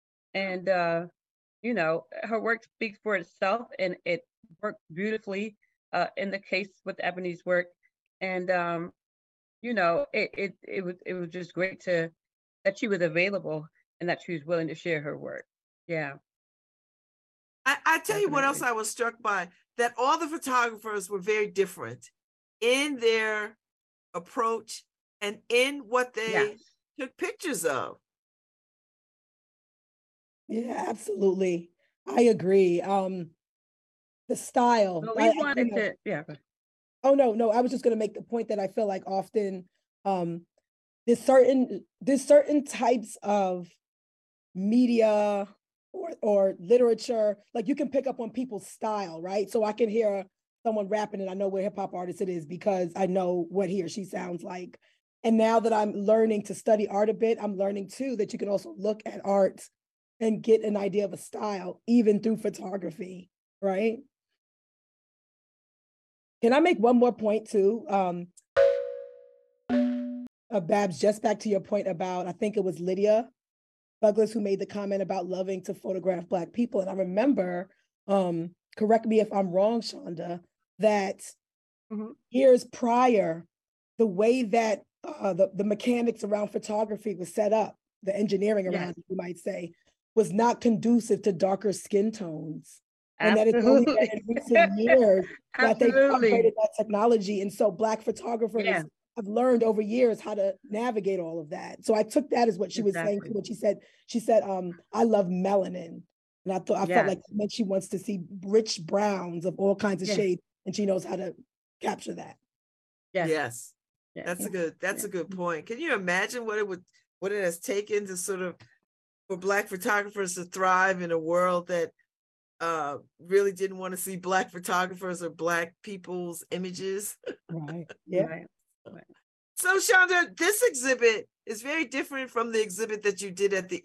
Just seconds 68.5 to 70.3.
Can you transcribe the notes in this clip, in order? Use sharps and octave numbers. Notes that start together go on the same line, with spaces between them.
B4 C#5 E5
B3 D5